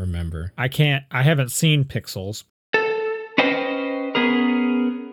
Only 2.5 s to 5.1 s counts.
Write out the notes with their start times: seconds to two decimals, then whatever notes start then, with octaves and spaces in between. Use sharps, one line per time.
2.74 A4
3.38 C#4 B4 C5 D#5 G5
4.15 B3 C#4 G#4 A#4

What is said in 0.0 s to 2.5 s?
remember. I can't. I haven't seen Pixels